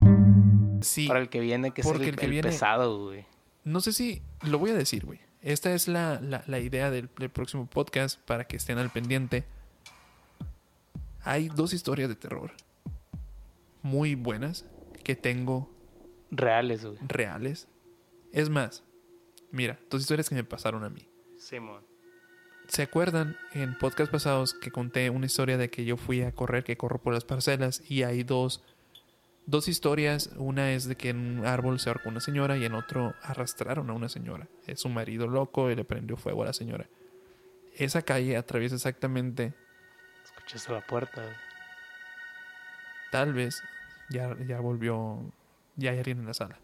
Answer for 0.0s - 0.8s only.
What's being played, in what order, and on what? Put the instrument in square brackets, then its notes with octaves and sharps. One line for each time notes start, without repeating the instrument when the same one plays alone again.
[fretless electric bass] G#2 G3